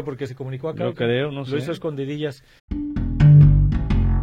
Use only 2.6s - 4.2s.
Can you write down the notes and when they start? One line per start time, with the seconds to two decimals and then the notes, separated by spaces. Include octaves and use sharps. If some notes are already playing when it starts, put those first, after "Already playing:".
2.71 D4
2.96 E1
3.20 G2 D3
3.41 G1 E3
3.72 A1 E3
3.90 F1